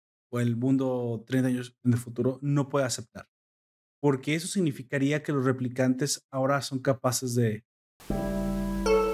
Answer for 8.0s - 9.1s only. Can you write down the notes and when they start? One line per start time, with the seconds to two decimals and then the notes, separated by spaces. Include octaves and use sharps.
8.10 F#1 G3 E4
8.86 A4 C#5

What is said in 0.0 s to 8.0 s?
o el mundo 30 años en el futuro no puede aceptar. Porque eso significaría que los replicantes ahora son capaces de,